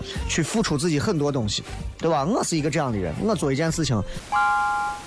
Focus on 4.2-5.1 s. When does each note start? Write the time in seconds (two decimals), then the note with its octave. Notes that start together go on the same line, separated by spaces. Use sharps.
4.32 G#5 C6 D6 F6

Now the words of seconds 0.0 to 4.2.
去付出自己很多东西，对吧？我是一个这样的人，我做一件事情，